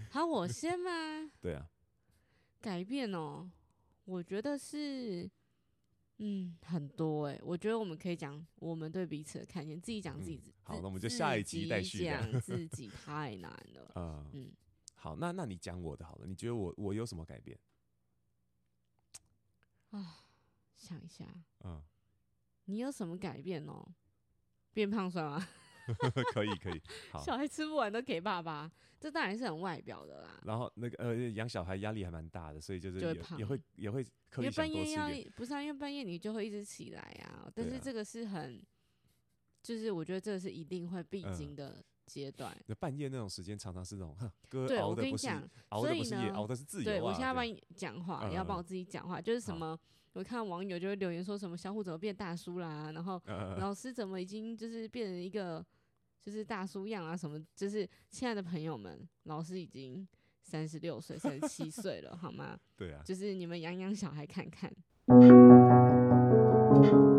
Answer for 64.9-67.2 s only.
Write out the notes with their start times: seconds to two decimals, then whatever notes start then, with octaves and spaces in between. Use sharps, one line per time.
65.10 B2 B3
65.30 F#4
65.50 B2
65.70 B2
65.90 B2
66.11 B2
66.31 A3
66.51 A3
66.71 C#3 G#3
66.92 C#3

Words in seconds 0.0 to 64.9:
好，我先吗？对啊。改变哦，我觉得是。嗯，很多哎、欸，我觉得我们可以讲我们对彼此的看见，自己讲自己、嗯。好，那我们就下一集再续。讲自己太难了。嗯嗯，好，那那你讲我的好了，你觉得我我有什么改变？啊，想一下，嗯，你有什么改变哦？变胖算吗？可以可以，好，小孩吃不完都给爸爸，这当然是很外表的啦。然后那个呃，养小孩压力还蛮大的，所以就是也，就会也会也会刻意想多吃点。因为半夜要不是啊，因为半夜你就会一直起来啊。但是这个是很，啊、就是我觉得这个是一定会必经的阶段。那、嗯、半夜那种时间常常是那种，哥熬的不是熬的不是夜，熬的是自己、啊。对，我现在要帮你讲话，也要帮我自己讲话，就是什么。我看网友就会留言说什么小虎怎么变大叔啦，然后老师怎么已经就是变成一个就是大叔样啊什么，就是亲爱的朋友们，老师已经三十六岁、 三十七岁了，好吗？对啊，就是你们养养小孩看看，